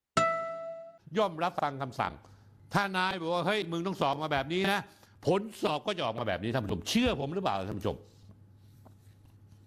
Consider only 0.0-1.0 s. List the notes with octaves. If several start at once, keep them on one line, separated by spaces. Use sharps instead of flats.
E5